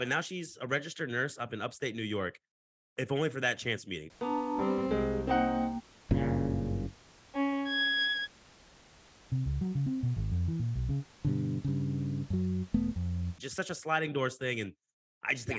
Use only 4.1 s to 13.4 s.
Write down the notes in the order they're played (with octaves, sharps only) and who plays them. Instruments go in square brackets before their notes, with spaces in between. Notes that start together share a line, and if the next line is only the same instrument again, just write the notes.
[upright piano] B3 [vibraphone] D4 A5 A#5
[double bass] G3 C4
[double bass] C2 [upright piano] G#3 [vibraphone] G4
[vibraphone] A#3 G5 [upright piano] C4 D#4 F#5
[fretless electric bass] F#1 G2 A#2 C#3
[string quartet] C#4
G#6
[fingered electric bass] C3
C#2
F#3
C#3
C4
B2
G#1
F2
E3
A#2
B1
C#3
G2 B2 D3
G2 C#3
F#2 F#3
E1 A3 B3
F2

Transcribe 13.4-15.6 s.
Just such a sliding doors thing. And I just think Yeah.